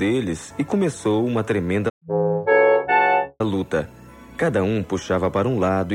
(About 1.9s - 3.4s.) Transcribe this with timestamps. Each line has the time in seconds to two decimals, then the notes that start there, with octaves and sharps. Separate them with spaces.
2.04 E3
2.09 G#2
2.46 C#2 C#3 F#3 A4 C#5
2.87 C#2 C#3 F#3 F#5 A5